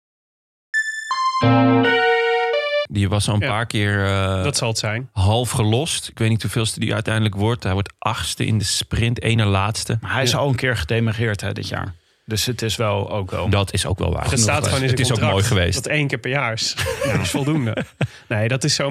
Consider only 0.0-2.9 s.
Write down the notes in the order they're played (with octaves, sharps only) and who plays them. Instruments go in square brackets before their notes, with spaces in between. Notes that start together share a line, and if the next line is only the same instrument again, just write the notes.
[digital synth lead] A6
C6
[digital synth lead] A#2 [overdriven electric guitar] C4
[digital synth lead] A#4 [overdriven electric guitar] F#5
[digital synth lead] D5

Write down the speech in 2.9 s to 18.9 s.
Die was al een Ja. paar keer eh, dat zal het zijn. half gelost. Ik weet niet hoeveelste die uiteindelijk wordt. Hij wordt achtste in de sprint, ene laatste. Maar hij is al een keer gedemereerd hè, dit jaar. Dus het is wel ook wel... Dat is ook wel waar. Dat staat gewoon in het is ook mooi geweest. Dat één keer per jaar is. Dat is voldoende. Nee, dat is zo.